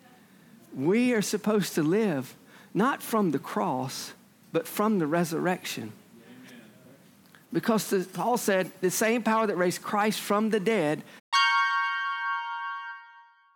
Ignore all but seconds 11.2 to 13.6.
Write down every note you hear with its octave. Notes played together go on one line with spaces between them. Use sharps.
A#5 C#6 F6 G6